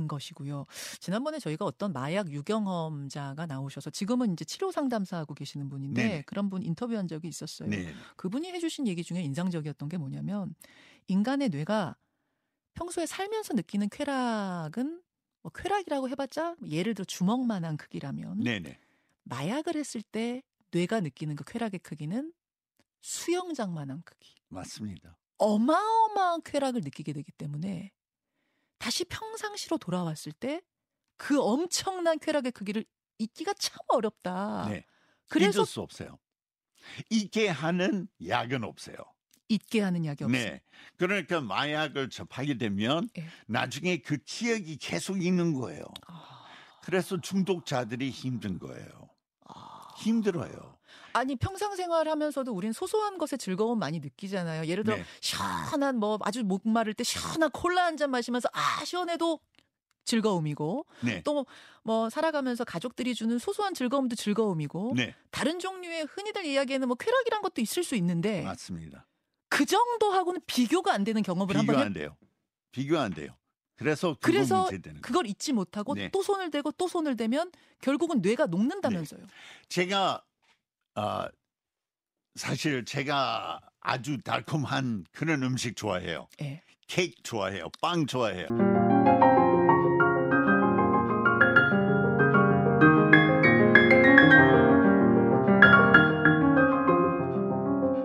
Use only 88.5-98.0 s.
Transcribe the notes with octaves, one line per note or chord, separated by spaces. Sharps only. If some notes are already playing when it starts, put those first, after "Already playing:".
Already playing: A#2
G3
A#2 F5
C#4 G5
C4 F5 G#5
C4 G5 A#5
F3 G#5 C6
F3
C#3 A#5 C#6
F3
C#3 C#6 F6
C4
C#4 D#6 G6
G3 D#6 G6
A#2 G#5 C6
A#3 G#5 C6
A#2 G#5 C6
G#3 C6 D#6
A#2 C#6 F6
C4 F6 G#6
C#3 F6 G#6
G3
C#3
A#3
C#3 D#6 G6
G3 C#6 F6
C#3
A#3
D#3 D#6 G6
G#3
D#3 G#6 C7
C4
A#2 A#6 C#7
G#3
A#2 G#6 C7
C4 C7
C#4 A#6
D#3 G#6
G6 A#6
C3
A#3
C#4
G3
A#2
A#3
C3
G3
C3 F6 G#6
C#6 F6
A#3
D#3 F6 G#6
A#3
D#3 F6 G#6
C#4
C4 D#6 G6
C4 C6 D#6
F3 C6 D#6
F3
C3
G3
C3
C#4
C4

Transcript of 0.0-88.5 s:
것이고요. 지난번에 저희가 어떤 마약 유경험자가 나오셔서 지금은 이제 치료 상담사하고 계시는 분인데 네. 그런 분 인터뷰한 적이 있었어요. 네. 그분이 해주신 얘기 중에 인상적이었던 게 뭐냐면 인간의 뇌가 평소에 살면서 느끼는 쾌락은 뭐 쾌락이라고 해봤자 예를 들어 주먹만한 크기라면 네네. 마약을 했을 때 뇌가 느끼는 그 쾌락의 크기는 수영장만한 크기. 맞습니다. 어마어마한 쾌락을 느끼게 되기 때문에 다시 평상시로 돌아왔을 때그 엄청난 쾌락의 크기를 잊기가 참 어렵다. 네. 그래서 잊을 수 없어요. 잊게 하는 약은 없어요. 잊게 하는 약이 없어요. 네. 그러니까 마약을 접하게 되면 네. 나중에 그 기억이 계속 있는 거예요. 아... 그래서 중독자들이 힘든 거예요. 아... 힘들어요. 아니 평상 생활 하면서도 우린 소소한 것에 즐거움 많이 느끼잖아요. 예를 들어 네. 시원한 뭐 아주 목마를 때 시원한 콜라 한잔 마시면서 아 시원해도 즐거움이고 네. 또뭐 살아가면서 가족들이 주는 소소한 즐거움도 즐거움이고 네. 다른 종류의 흔히들 이야기에는 뭐 쾌락이란 것도 있을 수 있는데 맞습니다. 그 정도하고는 비교가 안 되는 경험을 한번 비교 안 돼요. 비교 안 돼요. 그래서 그래서 그걸 잊지 못하고 네. 또 손을 대고 또 손을 대면 결국은 뇌가 녹는다면서요. 네. 제가 어, 사실 제가 아주 달콤한 그런 음식 좋아해요. 예. 케이크 좋아해요. 빵 좋아해요.